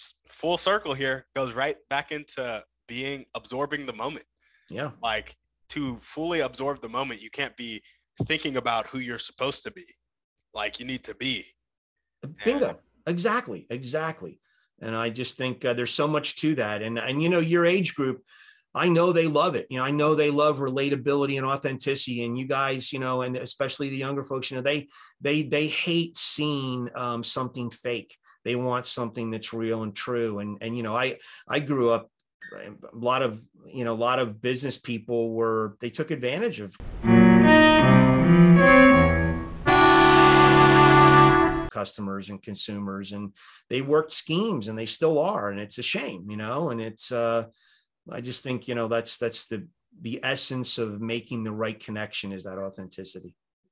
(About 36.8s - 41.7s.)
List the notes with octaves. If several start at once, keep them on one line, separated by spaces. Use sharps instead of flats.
A#2 F#3
D#4
C3 G3
E3 F3
C4 C#5
E2
C#2 D4 E4 F#4 G5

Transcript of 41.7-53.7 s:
customers and consumers and they worked schemes and they still are and it's a shame you know and it's uh i just think you know that's that's the the essence of making the right connection is that authenticity